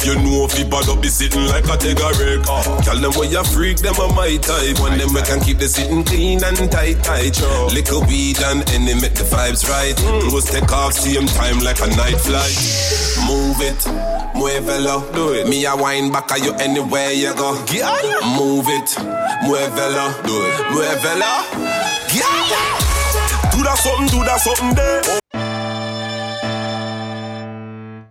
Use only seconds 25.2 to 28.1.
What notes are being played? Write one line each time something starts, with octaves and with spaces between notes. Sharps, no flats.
A2 D5 G5 A6
A2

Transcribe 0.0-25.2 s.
You know if you bad up, be sitting like a wreck. Oh. Tell them where you freak, them are my type. When them we can keep the sitting clean and tight, tight. Little weed and any make the vibes right. Mm. Close take off, same time like a night flight. Move it. Muévelo, do it. Me a wine back at you anywhere you go. Move it, muévelo, do it. Muévelo, do that something, do that something there.